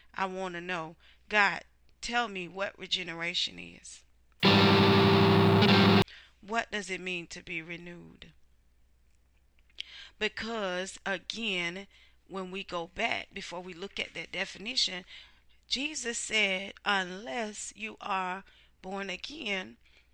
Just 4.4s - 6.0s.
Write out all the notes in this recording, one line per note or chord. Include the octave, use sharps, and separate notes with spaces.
G#2 E3 G3
G#3
G#2 F3 G3